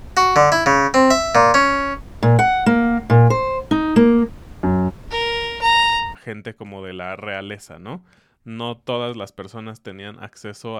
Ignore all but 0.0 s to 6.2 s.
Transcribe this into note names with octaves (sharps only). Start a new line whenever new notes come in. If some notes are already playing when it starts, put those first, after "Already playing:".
F#4
D3
E4
C#3
C4
E5
A#2
C#4
A#2
F#5
A#3
A#2
C5
D#4
A#3
F#2
A#4
A#5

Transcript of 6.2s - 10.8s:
gente como de la realeza, ¿no? No todas las personas tenían acceso